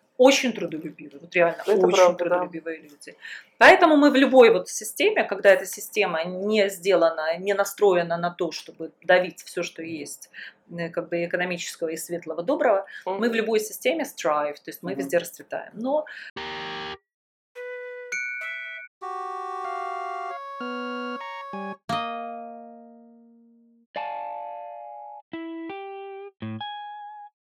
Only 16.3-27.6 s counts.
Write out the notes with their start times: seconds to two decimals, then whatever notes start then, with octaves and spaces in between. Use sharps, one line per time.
16.37 G4 A#4
17.55 B4
18.12 F#6 C#7 D7
18.41 E5
19.02 F#4 G4
19.65 F5
20.30 C#5
20.61 B3 F6
21.21 A#5 C#6
21.53 G3 G#5
21.89 A#3 D#5
23.96 D5 F5 G#5 A5
25.33 E4
25.70 G4
26.42 A2
26.61 G#5